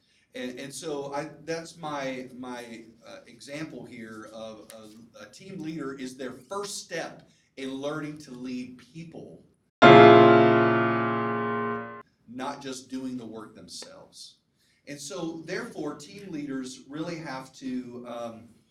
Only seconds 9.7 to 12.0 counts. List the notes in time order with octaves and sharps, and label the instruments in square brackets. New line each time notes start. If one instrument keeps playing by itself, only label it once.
[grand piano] A#2 C#3 F3 E4 F4